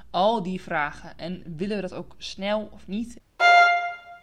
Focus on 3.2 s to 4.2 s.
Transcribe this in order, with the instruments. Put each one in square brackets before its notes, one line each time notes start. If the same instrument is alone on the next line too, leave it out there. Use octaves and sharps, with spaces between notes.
[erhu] F5